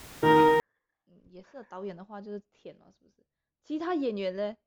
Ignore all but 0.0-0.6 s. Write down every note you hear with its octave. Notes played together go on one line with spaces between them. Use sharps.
D#3 A#4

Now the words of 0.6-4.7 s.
嗯，也是导演的话就是舔了，是不是？其他演员呢？